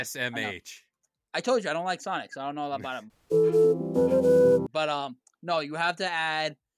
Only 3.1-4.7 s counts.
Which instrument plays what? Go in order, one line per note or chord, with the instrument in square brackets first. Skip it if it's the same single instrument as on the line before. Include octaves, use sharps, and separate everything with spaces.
[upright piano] E3 [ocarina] A4
[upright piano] F4 [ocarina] A4
[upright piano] C4
G3
[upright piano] F2 [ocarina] B4
[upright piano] G3 [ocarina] C5
[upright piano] E3 [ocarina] B4
[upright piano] C3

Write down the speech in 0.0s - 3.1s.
SMH. I told you I don't like Sonic, so I don't know a lot about him.